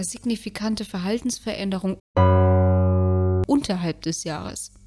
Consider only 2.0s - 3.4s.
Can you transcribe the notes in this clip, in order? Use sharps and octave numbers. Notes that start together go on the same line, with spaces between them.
F#2 B5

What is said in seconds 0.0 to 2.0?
signifikante Verhaltensveränderungen